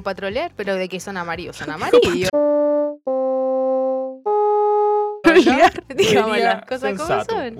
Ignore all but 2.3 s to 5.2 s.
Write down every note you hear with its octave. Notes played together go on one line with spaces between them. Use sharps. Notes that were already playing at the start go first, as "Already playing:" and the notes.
D4
C4
G#4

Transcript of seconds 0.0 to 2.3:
para trolear, pero de que son amarillos, son amarillos.